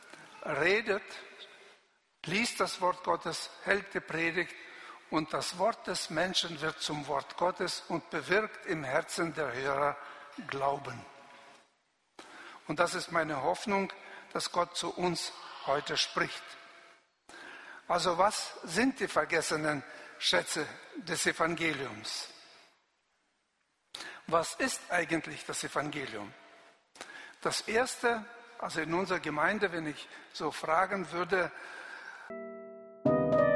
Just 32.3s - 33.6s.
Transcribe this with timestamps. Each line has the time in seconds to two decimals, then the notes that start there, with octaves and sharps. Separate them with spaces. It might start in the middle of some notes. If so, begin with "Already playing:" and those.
Already playing: G3 A#3 E5
33.05 C#2 C3 D#3 G3 B3 D#5
33.32 D#5
33.38 D5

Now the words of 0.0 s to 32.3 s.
redet, liest das Wort Gottes, hält die Predigt und das Wort des Menschen wird zum Wort Gottes und bewirkt im Herzen der Hörer Glauben. Und das ist meine Hoffnung, dass Gott zu uns heute spricht. Also was sind die vergessenen Schätze des Evangeliums? Was ist eigentlich das Evangelium? Das Erste, also in unserer Gemeinde, wenn ich so fragen würde,